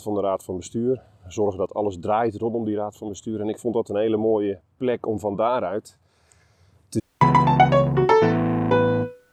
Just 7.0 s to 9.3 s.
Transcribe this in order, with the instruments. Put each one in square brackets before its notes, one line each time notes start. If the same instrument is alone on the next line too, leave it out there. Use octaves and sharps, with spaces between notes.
[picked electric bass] C#2 C#3 E3 B3 [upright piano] B5
[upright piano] B5
A5
F#5
C#5
F#4
A4
[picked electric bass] A1 A2 E3 B3
[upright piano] B4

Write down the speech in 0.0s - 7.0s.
van de raad van bestuur. Zorgen dat alles draait rondom die raad van bestuur. En ik vond dat een hele mooie plek om van daaruit te